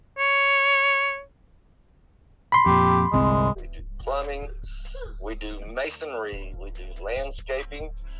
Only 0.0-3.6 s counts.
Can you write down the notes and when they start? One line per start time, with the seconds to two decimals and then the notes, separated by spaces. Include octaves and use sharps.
0.18 C#5
2.52 B5 C6
2.66 F2 A#2 G4
3.12 G1 C2 G#3 C4